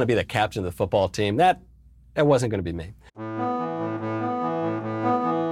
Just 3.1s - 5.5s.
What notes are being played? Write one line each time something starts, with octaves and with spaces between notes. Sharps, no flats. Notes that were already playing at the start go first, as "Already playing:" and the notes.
A2
B3
E3
A2
A2
B3
E3
A2
A2
B3
E3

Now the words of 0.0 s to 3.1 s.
to be the captain of the football team. That, that wasn't going to be me.